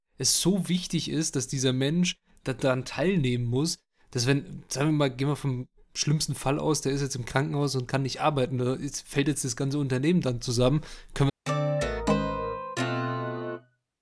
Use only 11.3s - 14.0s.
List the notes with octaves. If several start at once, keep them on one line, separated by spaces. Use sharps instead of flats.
D3 C4 A4 D5
A1 A3 B3 F#4 A#4 D#5
D#3 G#3 C#4 B4 C5
B2 A3 C4 F4 D#5 F#6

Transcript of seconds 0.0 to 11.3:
es so wichtig ist, dass dieser Mensch daran teilnehmen muss, dass wenn, sagen wir mal, gehen wir vom schlimmsten Fall aus, der ist jetzt im Krankenhaus und kann nicht arbeiten, da fällt jetzt das ganze Unternehmen dann zusammen, können